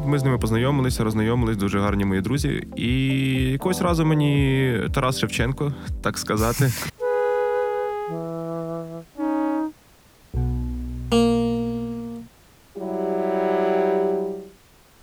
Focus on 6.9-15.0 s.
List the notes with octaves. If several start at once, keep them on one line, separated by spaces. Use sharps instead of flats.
G#4 B4
E3
C#4 D#4
B1 B2
A#3
F#3 G3 E4 G4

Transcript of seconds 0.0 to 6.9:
Ми з ними познайомилися, роззнайомились, дуже гарні мої друзі. І якогось разу мені Тарас Шевченко, так сказати.